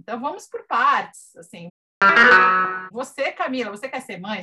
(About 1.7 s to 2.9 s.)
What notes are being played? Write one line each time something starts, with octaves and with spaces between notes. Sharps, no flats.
G3
E4
A#3
B3
F#3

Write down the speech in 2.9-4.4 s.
Você, Camila, você quer ser mãe?